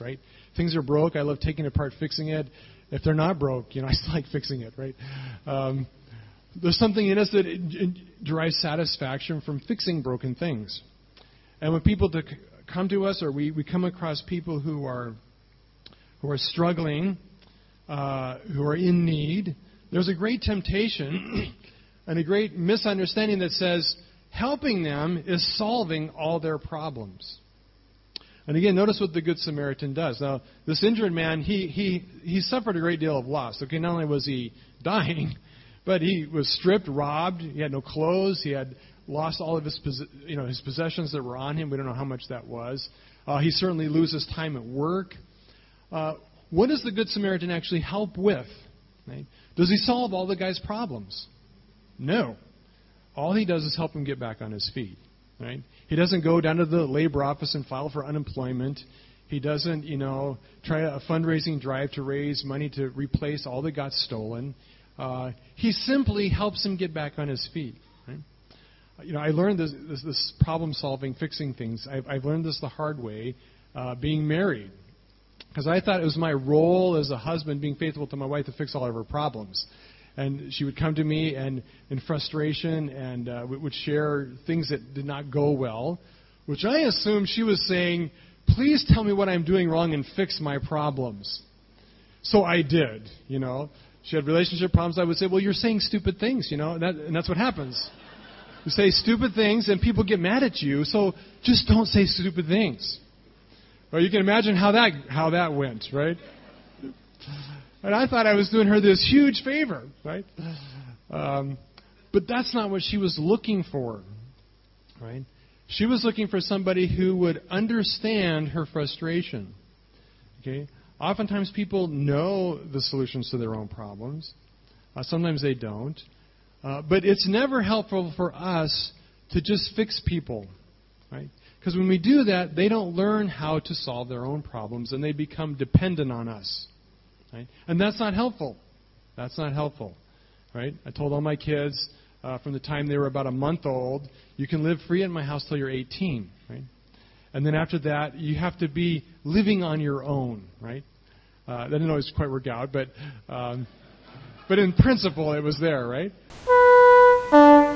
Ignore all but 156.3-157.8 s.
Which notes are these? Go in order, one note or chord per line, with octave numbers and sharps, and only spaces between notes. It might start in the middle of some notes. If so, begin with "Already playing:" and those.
B4
D4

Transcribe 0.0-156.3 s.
Right? Things are broke. I love taking it apart, fixing it. If they're not broke, you know, I still like fixing it. Right? Um, there's something in us that it, it derives satisfaction from fixing broken things. And when people to come to us, or we, we come across people who are who are struggling uh, who are in need, there's a great temptation and a great misunderstanding that says helping them is solving all their problems. And again, notice what the Good Samaritan does. Now, this injured man, he, he, he suffered a great deal of loss. Okay, not only was he dying, but he was stripped, robbed. He had no clothes. He had lost all of his, you know, his possessions that were on him. We don't know how much that was. Uh, he certainly loses time at work. Uh, what does the Good Samaritan actually help with? Right? Does he solve all the guy's problems? No. All he does is help him get back on his feet. Right? He doesn't go down to the labor office and file for unemployment. He doesn't, you know, try a fundraising drive to raise money to replace all that got stolen. Uh, he simply helps him get back on his feet. Right? You know, I learned this, this, this problem solving, fixing things. I've, I've learned this the hard way, uh, being married, because I thought it was my role as a husband, being faithful to my wife, to fix all of her problems. And she would come to me and in frustration and uh, would share things that did not go well, which I assumed she was saying, "Please tell me what I'm doing wrong and fix my problems." So I did, you know she had relationship problems, I would say, well, you're saying stupid things, you know, and, that, and that's what happens. You say stupid things, and people get mad at you, so just don't say stupid things. Well, you can imagine how that how that went, right? And I thought I was doing her this huge favor, right? Um, but that's not what she was looking for, right? She was looking for somebody who would understand her frustration. Okay, Oftentimes, people know the solutions to their own problems. Uh, sometimes they don't. Uh, but it's never helpful for us to just fix people, right? Because when we do that, they don't learn how to solve their own problems and they become dependent on us, right? And that's not helpful. That's not helpful, right? I told all my kids uh, from the time they were about a month old, you can live free at my house till you're 18, right? And then after that, you have to be living on your own, right? Uh, that didn't always quite work out, but um, but in principle, it was there, right?